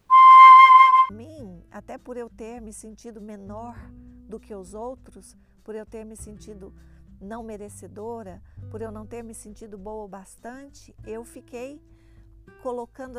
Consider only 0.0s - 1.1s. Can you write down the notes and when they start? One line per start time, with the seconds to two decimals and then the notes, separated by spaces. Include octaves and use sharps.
0.11 C6
0.93 C6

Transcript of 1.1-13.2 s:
mim, até por eu ter me sentido menor do que os outros, por eu ter me sentido não merecedora, por eu não ter me sentido boa o bastante, eu fiquei colocando